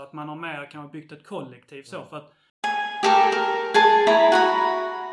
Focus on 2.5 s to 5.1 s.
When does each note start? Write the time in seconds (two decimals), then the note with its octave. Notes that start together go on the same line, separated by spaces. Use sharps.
2.64 G#5
3.03 G4 A4 A#4
3.32 A#4
3.74 G#4 G#5 A5
4.07 E4 A#5 B5
4.32 F#4 A#5 B5